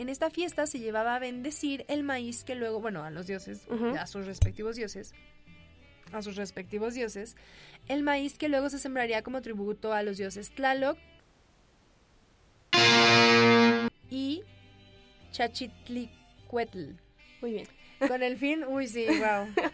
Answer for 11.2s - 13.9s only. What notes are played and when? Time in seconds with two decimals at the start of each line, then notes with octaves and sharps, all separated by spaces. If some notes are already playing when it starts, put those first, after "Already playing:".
12.74 A#3 F4